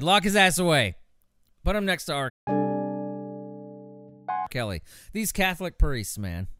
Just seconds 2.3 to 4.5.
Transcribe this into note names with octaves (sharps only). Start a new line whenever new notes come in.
C3 G3 D4 A4 D5 G#5
F#5 G#5 C6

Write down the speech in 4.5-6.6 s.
Kelly. These Catholic priests, man.